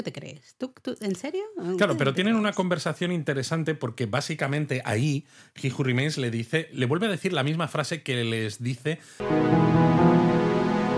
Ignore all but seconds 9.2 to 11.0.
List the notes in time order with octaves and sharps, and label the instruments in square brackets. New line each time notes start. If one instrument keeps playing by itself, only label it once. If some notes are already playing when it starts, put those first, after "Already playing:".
Already playing: [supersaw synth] B2 G#3 B3
[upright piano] D#3
E3
E3
F3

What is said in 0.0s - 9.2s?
te crees? ¿Tú, en serio? Claro, pero tienen una conversación interesante porque básicamente ahí He Remains le dice, le vuelve a decir la misma frase que les dice